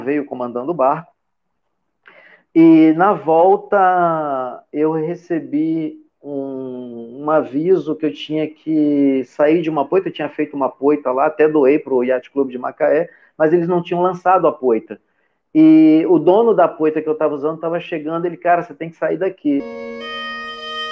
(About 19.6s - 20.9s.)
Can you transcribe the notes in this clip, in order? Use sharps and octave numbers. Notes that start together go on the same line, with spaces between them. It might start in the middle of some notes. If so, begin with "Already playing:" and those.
Already playing: A#3 C#5
D#5
D#5